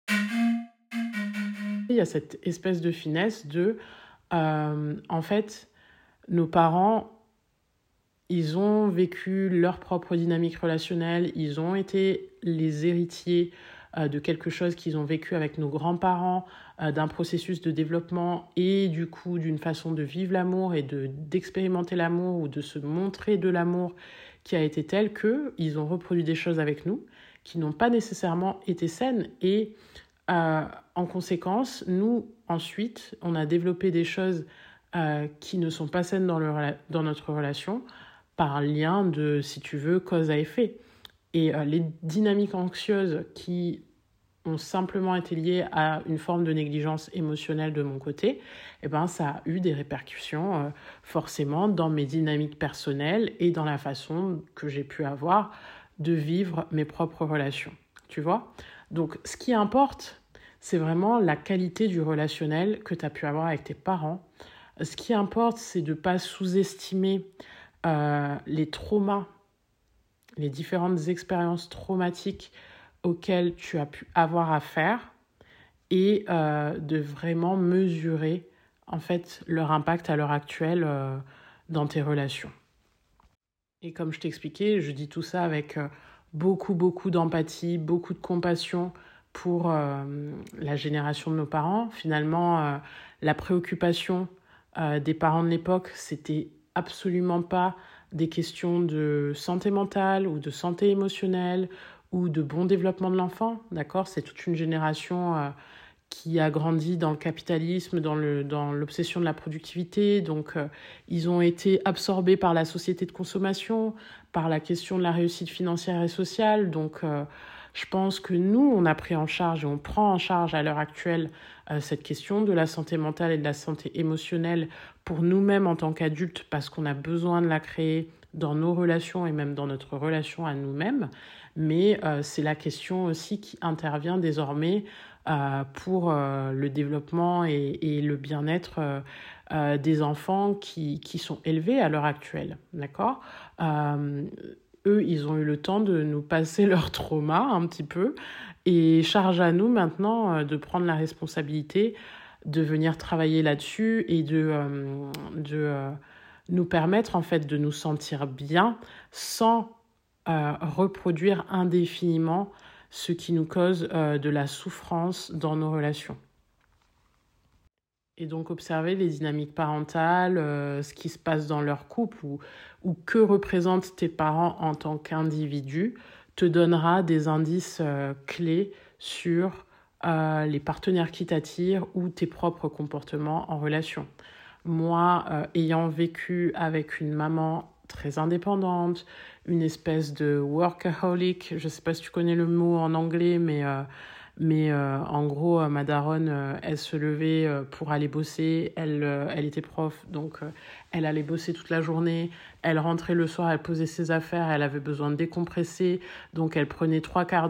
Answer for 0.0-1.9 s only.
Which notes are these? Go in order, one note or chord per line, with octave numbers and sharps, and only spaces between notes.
G#3
A#3
A#3
G#3
G#3
G#3